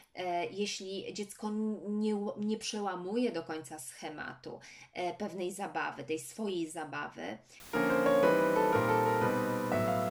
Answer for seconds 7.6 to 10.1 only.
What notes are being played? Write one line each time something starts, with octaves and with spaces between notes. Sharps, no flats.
D3 F3 A#3 C#4 A#4
C5
C#5
E3 G3 C4 D#4 B4
A4
A#2 G3 C4 D#4 A#4
A4
A#4
B2 G3 C4 D#4 B4
A2 F#3 B3 E5
F5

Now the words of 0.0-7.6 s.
E, jeśli dziecko nie, nie przełamuje do końca schematu e, pewnej zabawy, tej swojej zabawy,